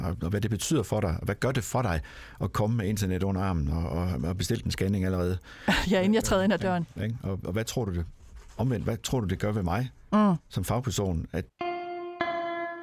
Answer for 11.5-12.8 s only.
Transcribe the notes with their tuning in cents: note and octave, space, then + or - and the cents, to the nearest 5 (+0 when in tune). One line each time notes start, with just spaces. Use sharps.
F4 +10
F4 -45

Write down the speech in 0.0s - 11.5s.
og, og hvad det betyder for dig, og hvad gør det for dig at komme med internet under armen og, og, og bestille en scanning allerede. Ja, inden jeg træder ind ad døren. Ja, og, og hvad tror du det, omvendt, hvad tror du det gør ved mig mm. som fagperson? At,